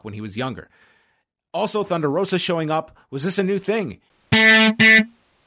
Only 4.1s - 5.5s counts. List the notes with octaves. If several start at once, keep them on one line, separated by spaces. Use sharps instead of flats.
A3
A3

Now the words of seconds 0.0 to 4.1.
when he was younger. Also, Thunder Rosa showing up. Was this a new thing?